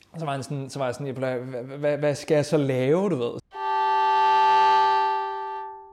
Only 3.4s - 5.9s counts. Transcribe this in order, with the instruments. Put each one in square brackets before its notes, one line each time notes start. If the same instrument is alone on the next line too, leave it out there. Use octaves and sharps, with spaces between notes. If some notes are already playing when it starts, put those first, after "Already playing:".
[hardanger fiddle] G4 A5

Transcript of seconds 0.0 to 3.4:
Og så var, jeg sådan, så var jeg sådan, hvad, hvad, hvad skal jeg så lave, du ved?